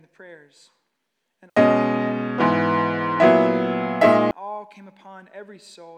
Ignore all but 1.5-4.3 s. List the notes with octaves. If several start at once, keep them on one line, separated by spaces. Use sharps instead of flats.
B2 G#3 C#4 D#5
G#2 E3 B3
A#2 F#3 B3 E4 E5
A#2 G#3 D#4 E5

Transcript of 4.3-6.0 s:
all came upon every soul,